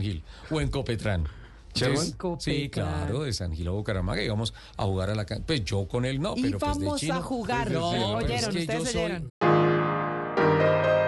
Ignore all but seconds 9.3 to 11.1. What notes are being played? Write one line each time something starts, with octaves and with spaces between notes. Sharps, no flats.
A#1 G#2 D#3 F4 G#4
G1 G2 D#3 G4 A#4
C5 D#5
C5 D#5